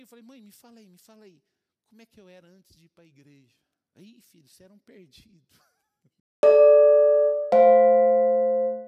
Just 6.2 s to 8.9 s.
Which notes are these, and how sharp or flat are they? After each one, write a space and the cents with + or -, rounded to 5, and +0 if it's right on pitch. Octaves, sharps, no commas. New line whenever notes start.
A4 -20 D5 +0
A3 -5 C5 +0 F5 +0